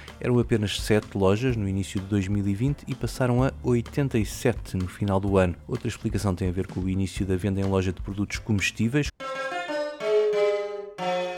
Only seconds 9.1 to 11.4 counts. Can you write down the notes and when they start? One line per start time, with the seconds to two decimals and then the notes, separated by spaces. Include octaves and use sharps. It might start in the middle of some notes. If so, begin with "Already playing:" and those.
9.20 C4
9.35 C4
9.51 F4
9.68 D4
10.00 G#3
10.33 G3
10.98 F3